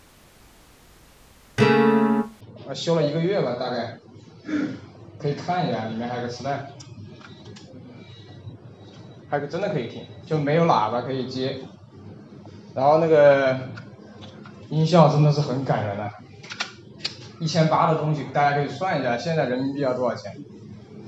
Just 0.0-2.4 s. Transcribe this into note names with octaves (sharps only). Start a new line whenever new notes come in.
C#3 A3 A#3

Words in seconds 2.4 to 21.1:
修了一个月吧，大概，可以看一下，里面还有个磁带，还真的可以听，就没有喇叭可以接。然后那个音效真的是很感人啊，一千八的东西，大家可以算一下，现在人民币要多少钱？